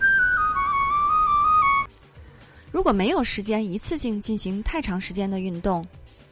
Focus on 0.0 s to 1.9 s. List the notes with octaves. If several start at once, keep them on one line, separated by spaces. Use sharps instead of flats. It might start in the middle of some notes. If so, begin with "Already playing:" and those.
G6
F#6
D#6
C#6
D6
C#6
D6
D#6
D6
D#6
C#6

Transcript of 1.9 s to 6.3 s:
如果没有时间一次性进行太长时间的运动，